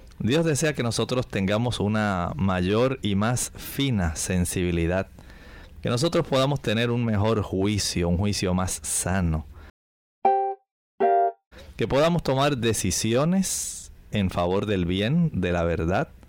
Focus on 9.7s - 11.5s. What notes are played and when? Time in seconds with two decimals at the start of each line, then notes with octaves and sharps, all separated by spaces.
10.25 G4 C5 G5
11.00 G4 A#4 D5 F5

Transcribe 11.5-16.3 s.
que podamos tomar decisiones en favor del bien, de la verdad,